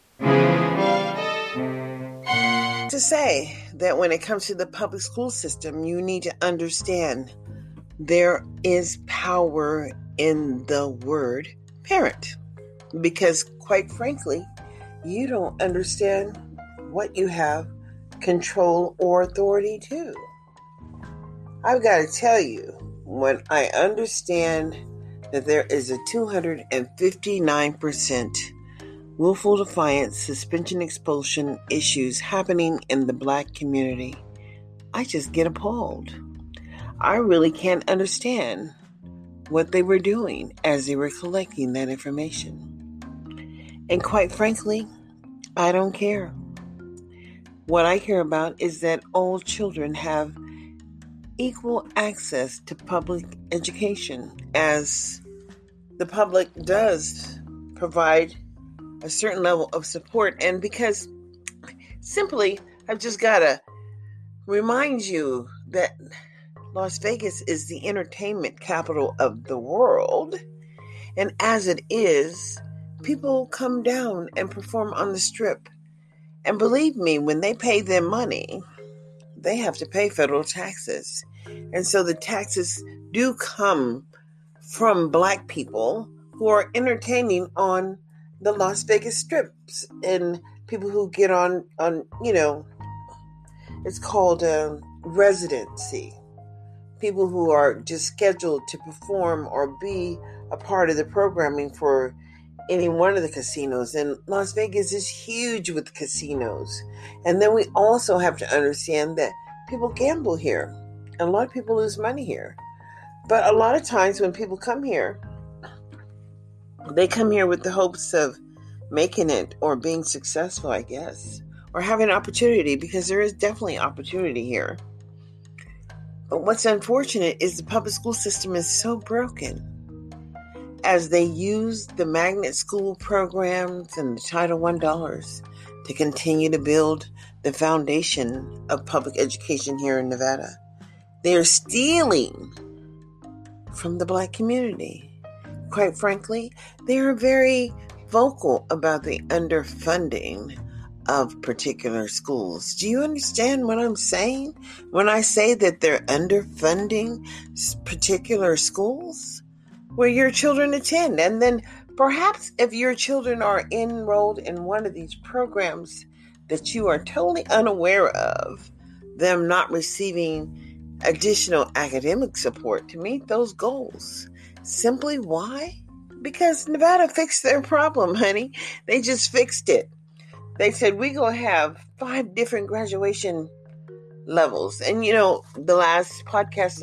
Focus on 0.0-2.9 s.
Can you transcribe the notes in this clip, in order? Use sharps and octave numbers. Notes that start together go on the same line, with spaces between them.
C#3 E3 F3 G#3 B3 G#4
G3 F5
A4 D#5
C3
A#2 F#5 C6 C#7